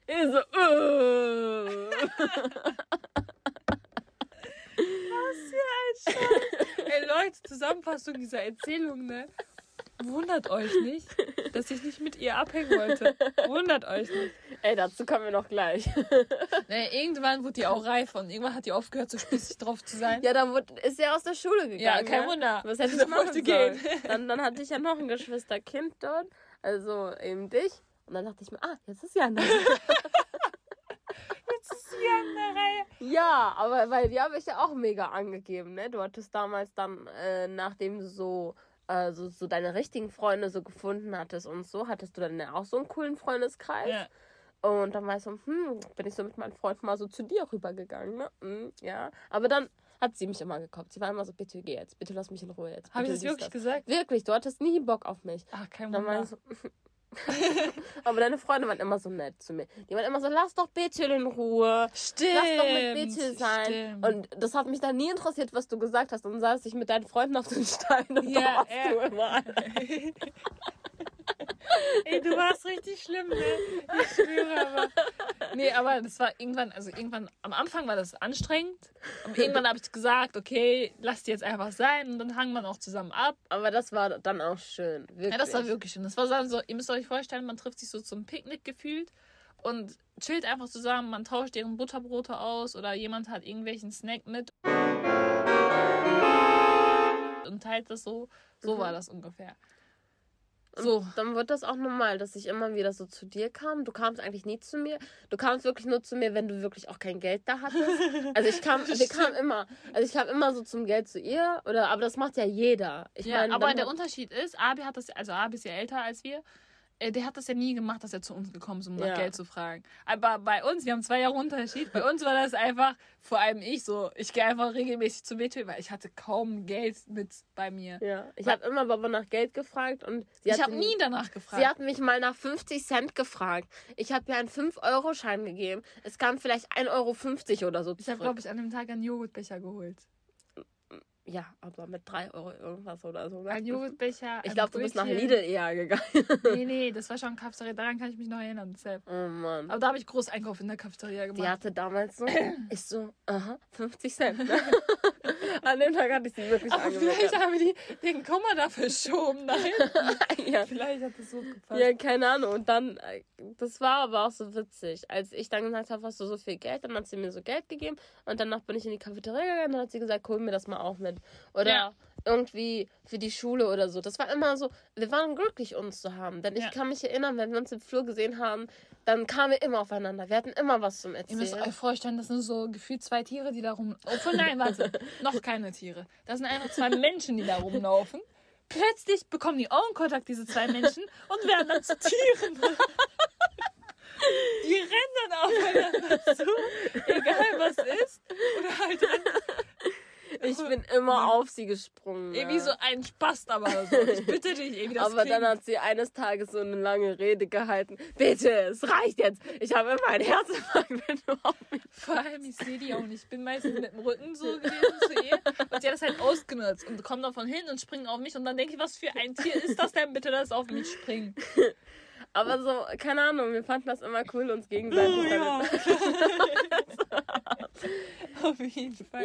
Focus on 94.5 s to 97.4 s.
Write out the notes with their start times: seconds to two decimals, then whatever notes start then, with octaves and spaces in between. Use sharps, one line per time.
94.65 B2 D3 F#3 G#3 C4 F#4
95.04 F#2 A2 C4 C#4 E4 F4
95.46 D#3 A#3 B3 C#4 F#4 G4
95.69 A2 D#3 F3 D4 F#4
96.03 F#3 D#4 F4
96.22 C4 C#4 F4 G#4 A4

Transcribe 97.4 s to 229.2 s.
und teilt das so. So war das ungefähr. So. Dann wird das auch normal, dass ich immer wieder so zu dir kam. Du kamst eigentlich nie zu mir. Du kamst wirklich nur zu mir, wenn du wirklich auch kein Geld da hattest. Also ich kam, wir kamen immer, also ich kam immer so zum Geld zu ihr. Oder, aber das macht ja jeder. Ich Ja, meine, aber der Unterschied ist, Abi hat das, also Abi ist ja älter als wir. Äh, der hat das ja nie gemacht, dass er zu uns gekommen ist, um nach Ja. Geld zu fragen. Aber bei uns, wir haben zwei Jahre Unterschied, bei uns war das einfach, vor allem ich so, ich gehe einfach regelmäßig zu Metro, weil ich hatte kaum Geld mit bei mir. Ja. Ich habe immer Baba nach Geld gefragt und sie Ich hat habe nie danach gefragt. Sie hat mich mal nach 50 Cent gefragt. Ich habe ihr einen 5-Euro-Schein gegeben. Es kam vielleicht 1,50 Euro oder so ich habe, glaube ich, an dem Tag einen Joghurtbecher geholt. Ja, aber mit 3 Euro irgendwas oder so. ne? Ein Joghurtbecher. Ich glaube, du bist nach. Lidl eher gegangen. Nee, nee, das war schon Cafeteria. Daran kann ich mich noch erinnern. Deshalb. Oh Mann. Aber da habe ich Großeinkauf in der Cafeteria Die gemacht. hatte damals so, ich so, aha, 50 Cent. ne? An dem Tag hatte ich sie wirklich Aber vielleicht haben wir die, den Komma da verschoben. Nein. Ja. vielleicht hat das so gepasst. ja, keine Ahnung. Und dann, äh, das war aber auch so witzig. Als ich dann gesagt habe, hast du so viel Geld, dann hat sie mir so Geld gegeben. Und danach bin ich in die Cafeteria gegangen, dann hat sie gesagt, hol mir das mal auch mit. Oder Ja. Irgendwie für die Schule oder so. Das war immer so, wir waren glücklich, uns zu haben. Denn ich Ja. kann mich erinnern, wenn wir uns im Flur gesehen haben, dann kamen wir immer aufeinander. Wir hatten immer was zum Ihr müsst Erzählen. euch vorstellen, das sind so gefühlt zwei Tiere, die da rum. Obwohl, nein, warte. noch keine Tiere. Das sind einfach zwei Menschen, die da rumlaufen. Plötzlich bekommen die Augenkontakt, diese zwei Menschen, und werden dann zu Tieren. Die rennen dann aufeinander zu, egal was ist. Oder halt Ich bin immer auf sie gesprungen. irgendwie ne? so ein Spast, aber so. Ich bitte dich, irgendwie das Aber dann klingt- hat sie eines Tages so eine lange Rede gehalten. Bitte, es reicht jetzt. Ich habe immer ein Herzinfarkt, wenn du auf mich. Vor allem, ich sehe die auch nicht. Ich bin meistens mit dem Rücken so gewesen zu ihr. Und sie hat das halt ausgenutzt und kommt dann von hin und springt auf mich. Und dann denke ich, was für ein Tier ist das denn bitte, das auf mich springt? Aber so, keine Ahnung, wir fanden das immer cool, uns gegenseitig. Oh, damit- auf jeden Fall.